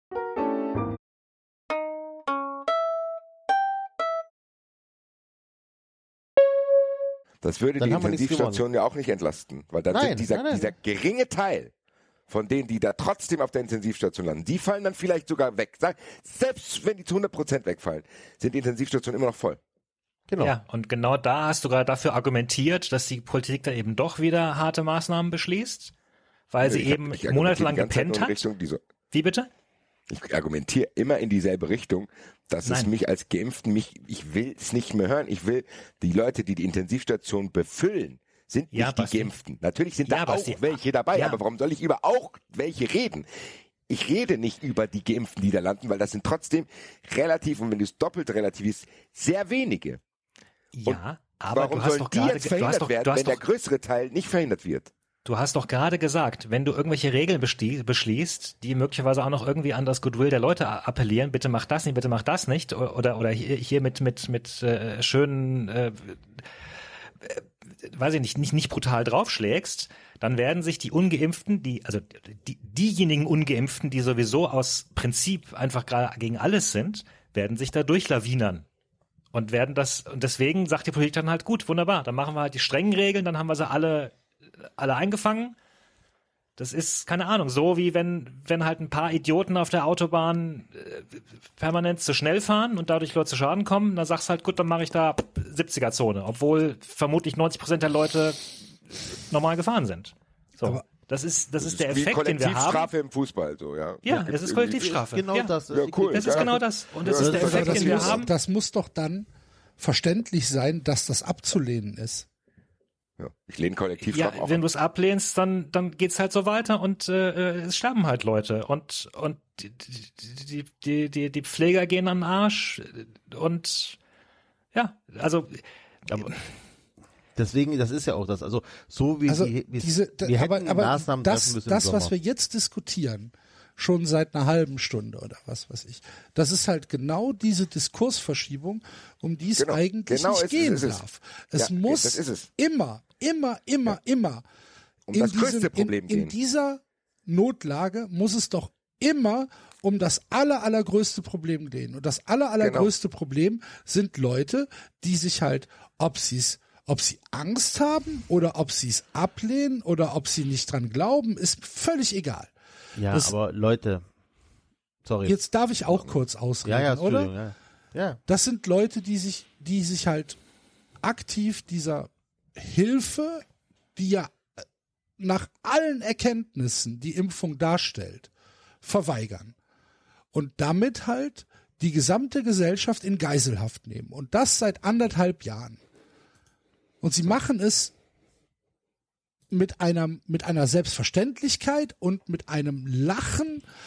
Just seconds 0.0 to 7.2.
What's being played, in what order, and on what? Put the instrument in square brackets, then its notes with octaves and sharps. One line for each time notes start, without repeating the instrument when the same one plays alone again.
[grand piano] F#4 A#4
A3 C#4 D4 E4 G4 A4
G#1 E2 A#3 D6
[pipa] D#4
C#4
E5
G5
E5
[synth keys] C#5